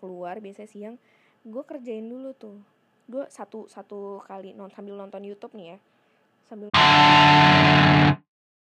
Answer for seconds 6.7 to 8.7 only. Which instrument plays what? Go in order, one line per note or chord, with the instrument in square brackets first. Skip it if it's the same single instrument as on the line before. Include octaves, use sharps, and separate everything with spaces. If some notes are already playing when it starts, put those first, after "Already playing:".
[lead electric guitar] F#2 D3